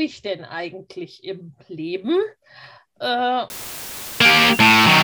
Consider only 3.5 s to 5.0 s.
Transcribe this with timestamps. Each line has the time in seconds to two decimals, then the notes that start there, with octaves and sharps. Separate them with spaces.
4.21 A#3 G4
4.60 A2
4.87 D#3 F#3